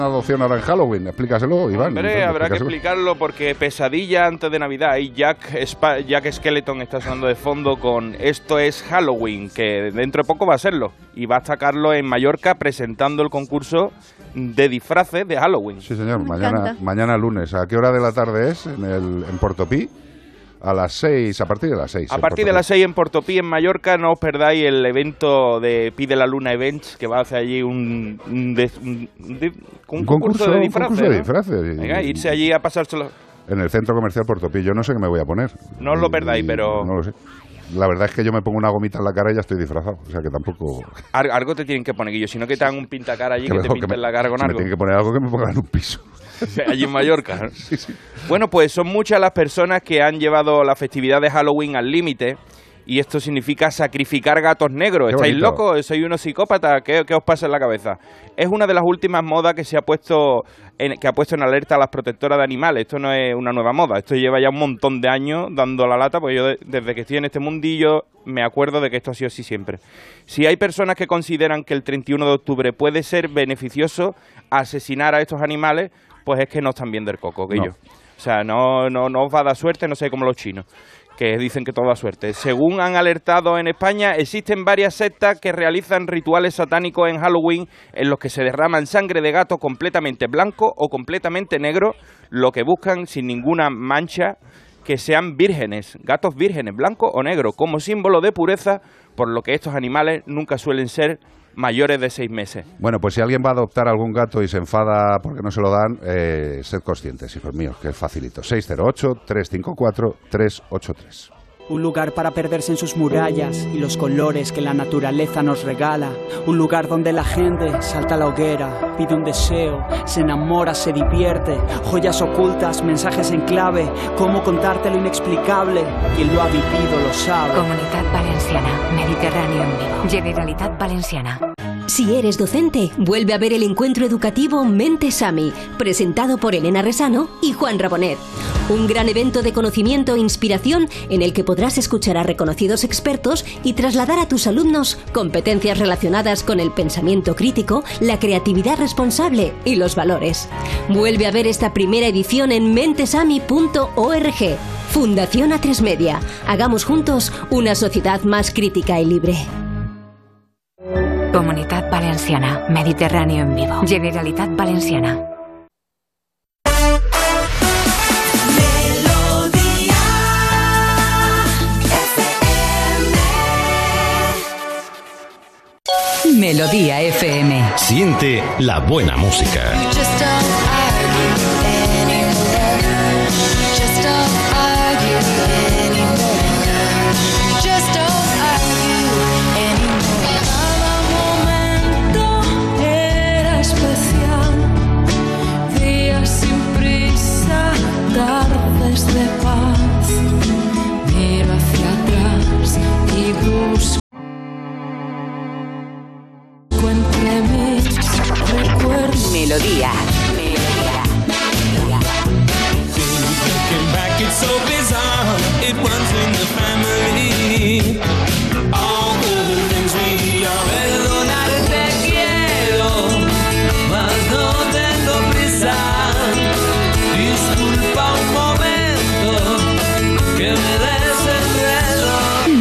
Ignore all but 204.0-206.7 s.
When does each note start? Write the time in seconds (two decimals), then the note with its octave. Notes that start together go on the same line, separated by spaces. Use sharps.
204.13 D3 C4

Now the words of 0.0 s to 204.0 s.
adopción ahora en Halloween. Explícaselo, Iván. Hombre, Entonces, habrá que explicarlo porque pesadilla antes de Navidad y Jack, Spa- Jack Skeleton está sonando de fondo con Esto es Halloween, que dentro de poco va a serlo. Y va a sacarlo en Mallorca presentando el concurso de disfraces de Halloween. Sí, señor, mañana, mañana lunes. ¿A qué hora de la tarde es en, el, en Portopí? A las seis, a partir de las seis. A en partir de las 6 en Portopí, en Mallorca, no os perdáis el evento de Pide la Luna Events, que va a hacer allí un, un, de- un- de- un Un concurso, concurso- de disfraces. concurso de disfraces. Venga, irse allí a pasárselo. En el centro comercial Portopí. Yo no sé qué me voy a poner. No os lo Y- perdáis, pero- No lo sé. La verdad es que yo me pongo una gomita en la cara y ya estoy disfrazado. O sea que tampoco... Algo te tienen que poner, Guillo, si no que te hagan un pintacara allí, que, Creo te que pinten me- la cara con si me algo. tienen que poner algo que me pongan en un piso. allí en Mallorca. ¿no? Bueno, pues son muchas las personas que han llevado la festividad de Halloween al límite. Y esto significa sacrificar gatos negros. Qué ¿Estáis bonito. locos? ¿Sois unos psicópatas? ¿Qué, qué os pasa en la cabeza? Es una de las últimas modas que se ha puesto en, que ha puesto en alerta a las protectoras de animales. Esto no es una nueva moda. Esto lleva ya un montón de años dando la lata, porque yo de- desde que estoy en este mundillo me acuerdo de que esto ha sido así siempre. Si hay personas que consideran que el 31 de octubre puede ser beneficioso asesinar a estos animales, pues es que no están bien del coco, que No. yo. O sea, no, no, no os va a dar suerte, no sé como los chinos, que dicen que todo da suerte. Según han alertado en España, existen varias sectas que realizan rituales satánicos en Halloween en los que se derraman sangre de gato completamente blanco o completamente negro, lo que buscan sin ninguna mancha que sean vírgenes, gatos vírgenes, blanco o negro, como símbolo de pureza, por lo que estos animales nunca suelen ser mayores de seis meses. Bueno, pues si alguien va a adoptar algún gato y se enfada porque no se lo dan, eh, sed conscientes, hijos míos, que es facilito. 608-354-383. Un lugar para perderse en sus murallas y los colores que la naturaleza nos regala. Un lugar donde la gente salta a la hoguera, pide un deseo, se enamora, se divierte. Joyas ocultas, mensajes en clave, cómo contarte lo inexplicable. Quien lo ha vivido lo sabe. Comunitat Valenciana, Mediterráneo en vivo. Generalitat Valenciana. Si eres docente, vuelve a ver el encuentro educativo Mente Sami, presentado por Elena Resano y Juan Rabonet. Un gran evento de conocimiento e inspiración en el que podrás escuchar a reconocidos expertos y trasladar a tus alumnos competencias relacionadas con el pensamiento crítico, la creatividad responsable y los valores. Vuelve a ver esta primera edición en mentesami.org. Fundación A3 Media. Hagamos juntos una sociedad más crítica y libre. Comunitat Valenciana, Mediterráneo en vivo. Generalitat Valenciana. Melodía FM. Siente la buena música.